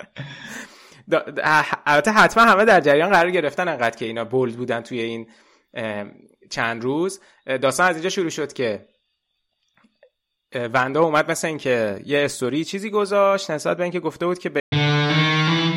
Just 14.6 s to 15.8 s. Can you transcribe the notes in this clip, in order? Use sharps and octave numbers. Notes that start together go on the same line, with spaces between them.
D3
D#3
E3